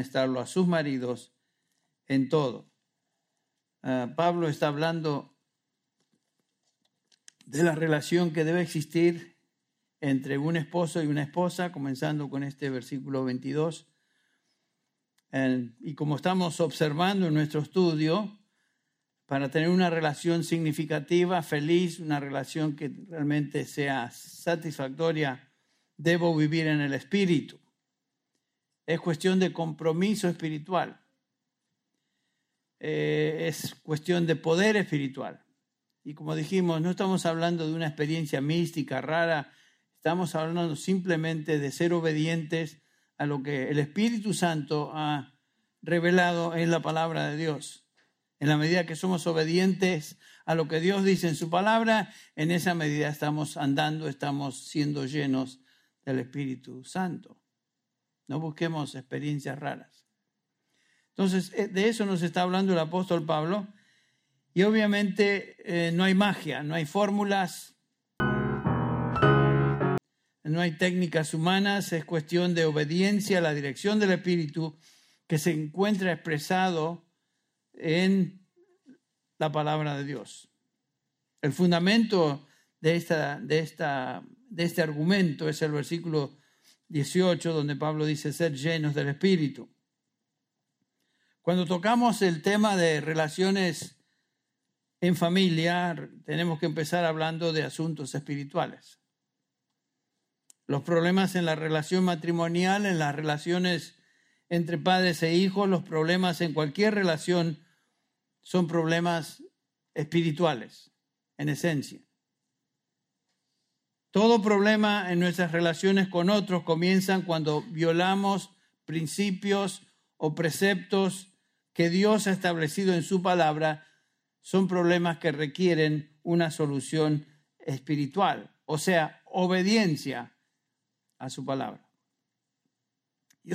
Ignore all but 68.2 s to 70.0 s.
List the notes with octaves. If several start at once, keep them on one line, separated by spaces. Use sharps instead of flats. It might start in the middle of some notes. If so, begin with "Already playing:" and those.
Already playing: C#2 B2 G#3 D#6 F#6
E1 D#2 D#3
E6
C#2 C#3 E3 G#3 D#6 F#6
C#3 F#3